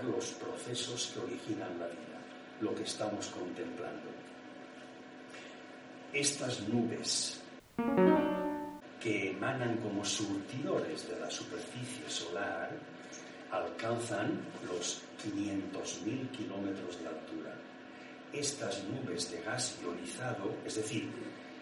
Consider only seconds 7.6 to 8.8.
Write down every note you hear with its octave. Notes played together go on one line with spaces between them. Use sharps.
A#3
C#4
F#3
D#4
D4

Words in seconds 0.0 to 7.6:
los procesos que originan la vida lo que estamos contemplando. Estas nubes